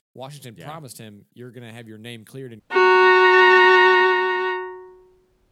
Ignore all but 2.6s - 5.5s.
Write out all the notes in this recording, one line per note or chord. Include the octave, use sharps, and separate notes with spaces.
F#4 A#5